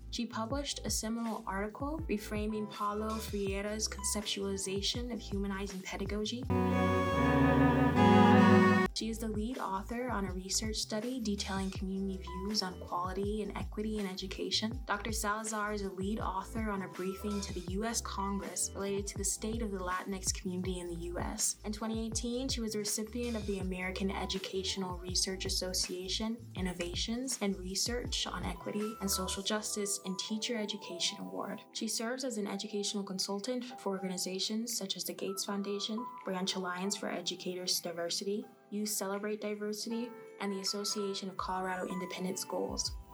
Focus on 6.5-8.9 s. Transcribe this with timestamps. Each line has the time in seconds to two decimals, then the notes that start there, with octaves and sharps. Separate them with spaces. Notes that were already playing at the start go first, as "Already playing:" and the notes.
Already playing: F#2 F#3 B3
6.72 C#5
7.13 D#2 C#3 B3
7.96 G#2 F#3 B3 G#4
8.37 F#4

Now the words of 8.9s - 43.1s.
She is the lead author on a research study detailing community views on quality and equity in education. Dr. Salazar is a lead author on a briefing to the U.S. Congress related to the state of the Latinx community in the U.S. In 2018, she was a recipient of the American Educational Research Association Innovations and Research on Equity and Social Justice in Teacher Education Award. She serves as an educational consultant for organizations such as the Gates Foundation, Branch Alliance for Educators Diversity, Youth Celebrate Diversity, and the Association of Colorado Independent Schools.